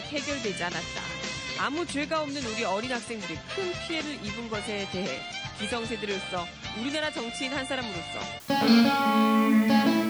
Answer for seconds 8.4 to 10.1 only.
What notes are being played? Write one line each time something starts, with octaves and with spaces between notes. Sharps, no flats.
C#4
A3
A#3
C#4
A3
C#4
E4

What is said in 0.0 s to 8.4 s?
해결되지 않았다. 아무 죄가 없는 우리 어린 학생들이 큰 피해를 입은 것에 대해 기성세대로서 우리나라 정치인 한 사람으로서